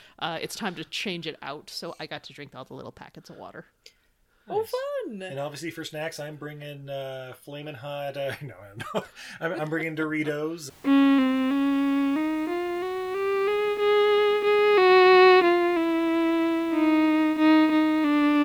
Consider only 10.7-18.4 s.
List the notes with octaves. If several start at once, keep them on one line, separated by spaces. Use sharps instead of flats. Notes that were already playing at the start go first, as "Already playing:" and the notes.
C#4
C4
C#4
D#4
F4
F#4
G4
G#4
G#4
G#4
F#4
F4
E4
D#4
D#4
D#4
D4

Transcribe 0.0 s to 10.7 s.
Uh, it's time to change it out. So I got to drink all the little packets of water. Oh, fun! And obviously for snacks, I'm bringing uh, flaming hot. Uh, no, I don't know. I'm, I'm bringing Doritos.